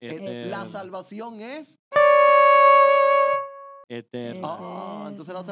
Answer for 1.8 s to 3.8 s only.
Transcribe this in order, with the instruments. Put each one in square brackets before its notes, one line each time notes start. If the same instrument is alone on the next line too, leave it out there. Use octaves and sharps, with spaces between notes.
[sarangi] C#5 [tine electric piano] D5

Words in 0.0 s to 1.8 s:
Eh, Eterno. La salvación es.